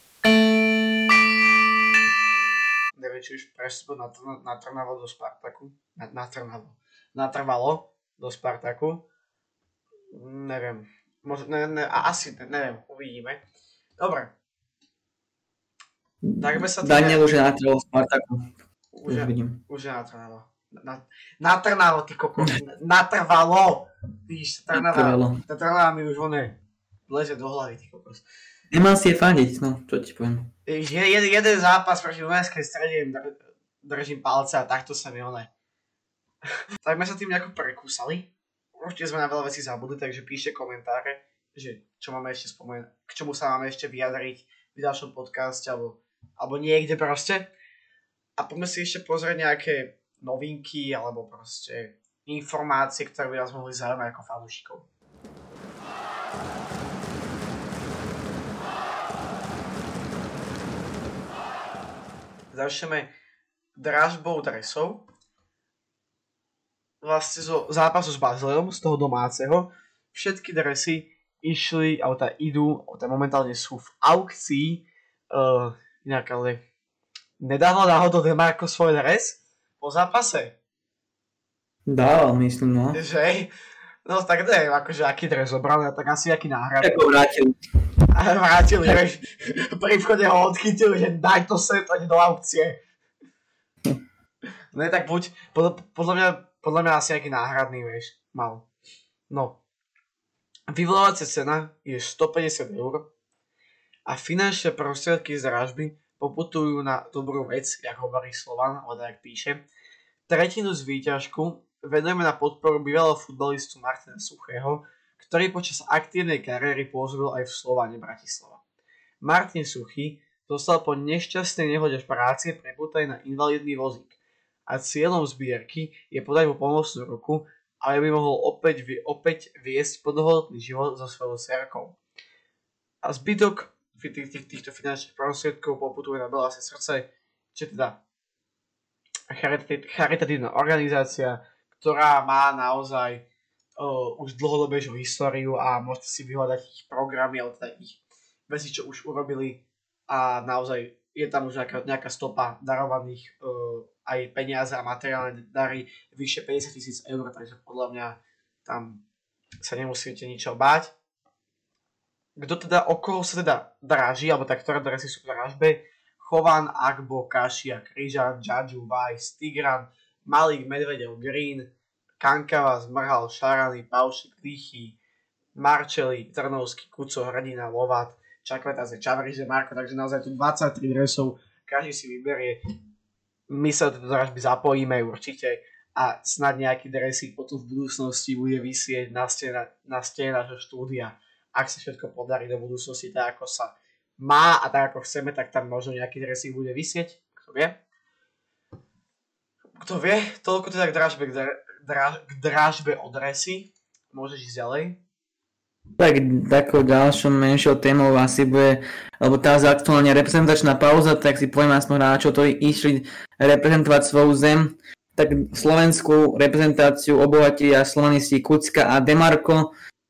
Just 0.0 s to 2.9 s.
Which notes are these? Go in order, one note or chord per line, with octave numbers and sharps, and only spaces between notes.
A3 A6 D7 F#7
D6 B6 D7
A6 E7